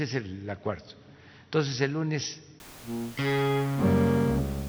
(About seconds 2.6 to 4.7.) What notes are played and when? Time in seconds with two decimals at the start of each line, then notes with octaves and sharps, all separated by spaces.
2.84 A#2
3.19 C#3 G#4
3.78 F#2 G3 A#3
4.27 C#2